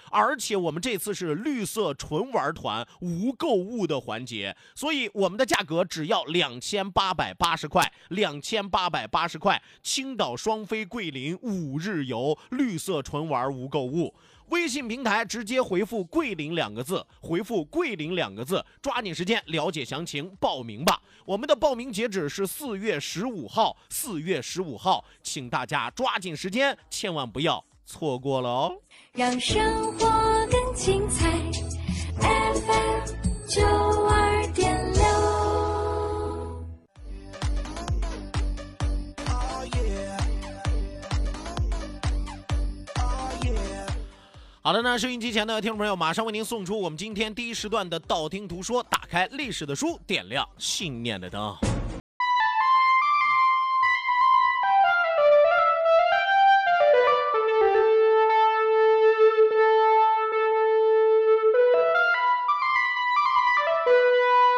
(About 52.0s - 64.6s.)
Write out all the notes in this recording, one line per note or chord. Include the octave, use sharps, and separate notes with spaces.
B5
A5
C6
D6
C6
B5
C6
B5
C6
B5
G5
F5
E5
D5
D5
E5
F5
E5
E5
F5
G5
F5
D5
B4
D5
A4
A4
G4
A4
A4
A4
A4
A4
B4
E5
F5
B5
D6
C6
B5
B5
D6
C6
B5
B5
D5
E5
B4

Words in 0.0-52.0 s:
而且我们这次是绿色纯玩团。无购物的环节，所以我们的价格只要两千八百八十块，两千八百八十块。青岛双飞桂林五日游，绿色纯玩无购物。微信平台直接回复“桂林”两个字，回复“桂林”两个字，抓紧时间了解详情，报名吧。我们的报名截止是四月十五号，四月十五号，请大家抓紧时间，千万不要错过了哦。让生活更精彩。九二点六。好的，那收音机前的听众朋友，马上为您送出我们今天第一时段的《道听途说》，打开历史的书，点亮信念的灯。